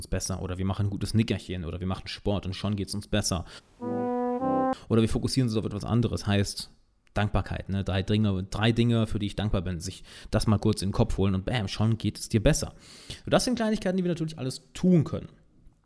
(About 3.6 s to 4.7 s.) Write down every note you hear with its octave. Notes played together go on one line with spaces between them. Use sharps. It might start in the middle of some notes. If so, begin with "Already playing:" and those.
A2 G3 B3
G2 E3 G3 C4